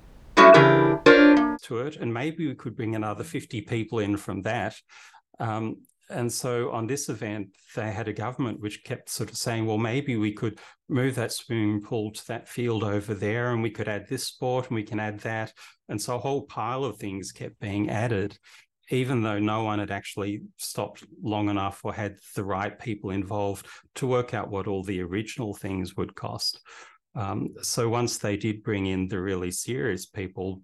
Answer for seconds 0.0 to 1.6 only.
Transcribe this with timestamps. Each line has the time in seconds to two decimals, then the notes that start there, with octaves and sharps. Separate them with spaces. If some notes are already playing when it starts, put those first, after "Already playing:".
0.37 F#3 G3 A3 C#4 E4 F#4
0.54 C#3 E3 D4 E4 G4 A#4
1.06 D4 F4 A#4 C5 C#5
1.37 A#3